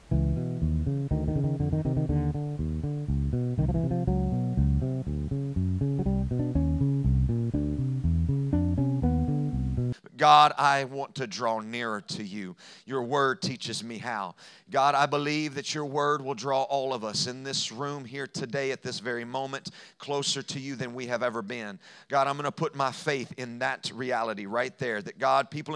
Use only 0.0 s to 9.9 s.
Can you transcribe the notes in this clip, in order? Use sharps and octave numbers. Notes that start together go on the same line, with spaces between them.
C#2 E3
B2
D#2
C#3
D2 D#3
D#3
C#3
D#3
F2 D3
D#3
C3 D#3
D#3
D#2 D3
D3
D#2
D3
C#2
B2
C2 D#3
F3
E3
C3
F3
C#2 F#3
B2
C#2
C3
D2
C#3
F#2
C#3
F#3
C2 G3
B2
D4
D#2 C#4
C#3
C2
A#2
D2 D4
C3
E2
C#3
F2 D4
C3 C#4
D#2 B3
D3
C2
B2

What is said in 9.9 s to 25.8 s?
God, I want to draw nearer to you. Your word teaches me how. God, I believe that your word will draw all of us in this room here today at this very moment closer to you than we have ever been. God, I'm going to put my faith in that reality right there that God, people